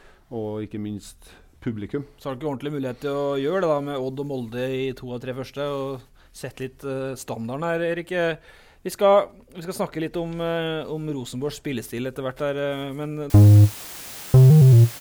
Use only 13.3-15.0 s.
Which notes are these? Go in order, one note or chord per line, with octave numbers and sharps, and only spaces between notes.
G#2
C3
D#3
C3
A#2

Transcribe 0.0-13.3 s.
og ikke minst publikum. så har du ikke ordentlig mulighet til å gjøre det da med Odd og Molde i to av tre første, og sette litt eh, standarden her, Erik. Vi skal, vi skal snakke litt om, om Rosenborgs spillestil etter hvert, her, eh, men